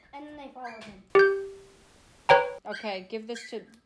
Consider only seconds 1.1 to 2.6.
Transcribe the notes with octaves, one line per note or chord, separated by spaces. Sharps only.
G4 G6
B4 C#5 G5 A#5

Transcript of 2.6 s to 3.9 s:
Okay, give this to